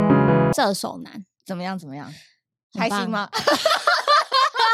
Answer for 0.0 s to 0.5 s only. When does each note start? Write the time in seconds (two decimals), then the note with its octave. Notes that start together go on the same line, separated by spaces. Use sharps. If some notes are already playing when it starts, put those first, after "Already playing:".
Already playing: E3 G#3
0.10 C#3 F#3
0.28 E3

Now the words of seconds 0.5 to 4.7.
射手男。怎么样？怎么样？开心吗？